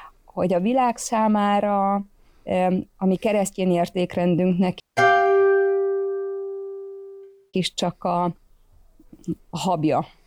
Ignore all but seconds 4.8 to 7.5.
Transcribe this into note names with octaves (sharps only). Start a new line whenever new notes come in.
G4 F5 G5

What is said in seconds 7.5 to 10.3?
is csak a habja,